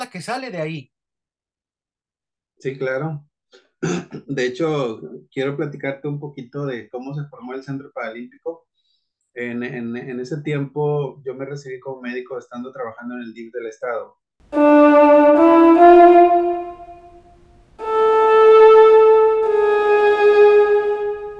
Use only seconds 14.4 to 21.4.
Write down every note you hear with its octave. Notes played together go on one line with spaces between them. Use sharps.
D4
E4
F4
A4
G#4